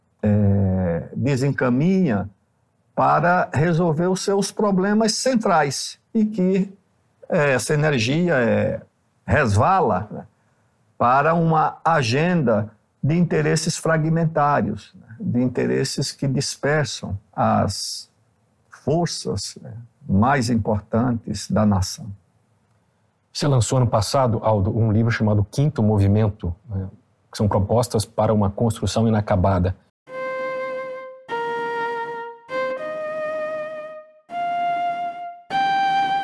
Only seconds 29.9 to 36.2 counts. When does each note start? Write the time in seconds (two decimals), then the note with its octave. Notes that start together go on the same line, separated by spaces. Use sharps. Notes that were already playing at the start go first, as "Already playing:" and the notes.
30.11 C5
31.30 A#4
32.50 C5
32.80 D#5
34.31 F5
35.51 G5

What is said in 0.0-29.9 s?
é, desencaminha para resolver os seus problemas centrais e que é, essa energia é, resvala né, para uma agenda de interesses fragmentários, né, de interesses que dispersam as forças né, mais importantes da nação. Você lançou ano passado, Aldo, um livro chamado Quinto Movimento, né, que são propostas para uma construção inacabada.